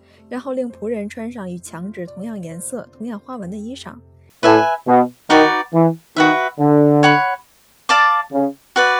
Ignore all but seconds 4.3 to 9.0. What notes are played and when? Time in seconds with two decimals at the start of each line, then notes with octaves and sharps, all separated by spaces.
4.43 A2 B4 E5 G#5
4.87 B2
5.29 D#3 D#4 F#4 B4 D5
5.73 E3
6.16 D#3 F#4 B4 E5
6.59 D3
7.03 C#5 F#5 B5
7.89 D5 F5 A5 D6
8.32 C#3
8.76 F#4 B4 D5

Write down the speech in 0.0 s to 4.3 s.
然后令仆人穿上与墙纸同样颜色、同样花纹的衣裳，